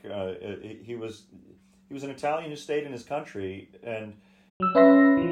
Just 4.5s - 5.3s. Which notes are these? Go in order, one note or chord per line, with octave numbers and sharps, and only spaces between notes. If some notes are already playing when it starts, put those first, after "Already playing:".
F#3 E6
C#4 B4 E5 B5 C6 A#6
E3 F3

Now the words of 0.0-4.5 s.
Uh, he he was he was an Italian who stayed in his country and